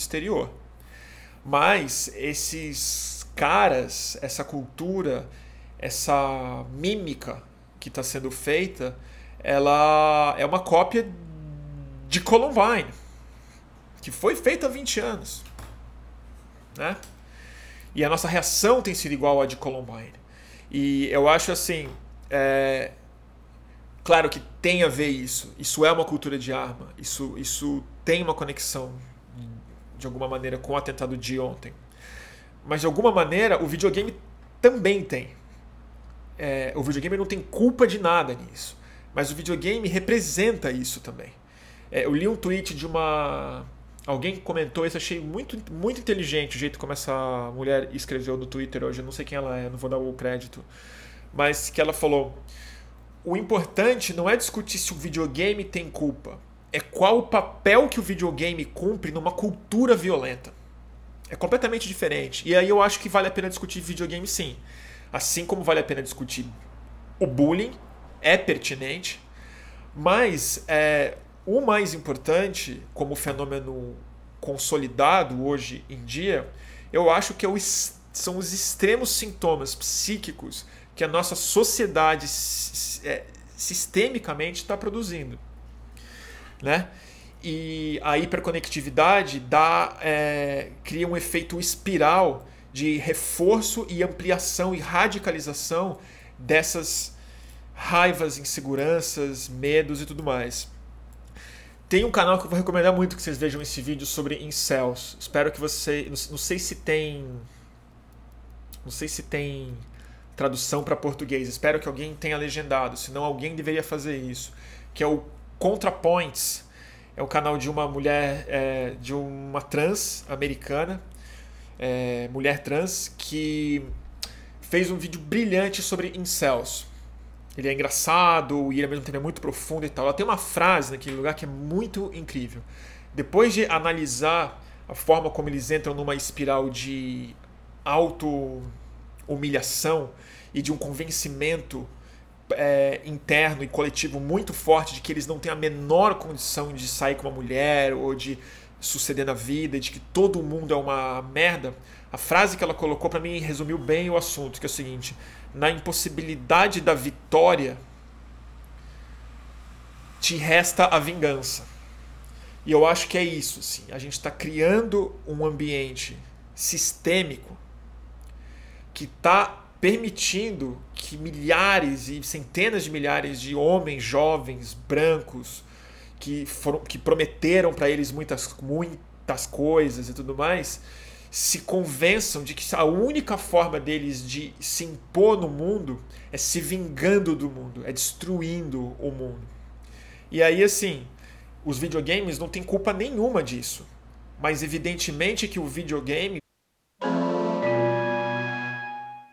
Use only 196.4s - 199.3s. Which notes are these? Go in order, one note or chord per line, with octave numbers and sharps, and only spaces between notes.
F3 G3 A3 C4 G#4 B5
B2 F4 D5 G#5